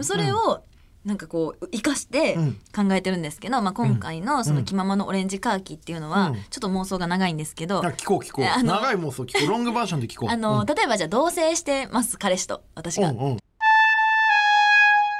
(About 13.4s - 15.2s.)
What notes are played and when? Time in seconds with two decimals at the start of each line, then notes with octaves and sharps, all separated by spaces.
13.62 A5
13.96 A5
14.30 G#5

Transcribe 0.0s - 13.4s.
うん。それをなんかこう生かしてうん。考えてるんですけど、まあ、今回のその気ままのオレンジカーキっていうのは、うん。ちょっと妄想が長いんですけど、あ聞こう聞こう。長い妄想聞こう。ロングバージョンで聞こう。あの、うん。例えばじゃあ同棲してます彼氏と私が、うんうん。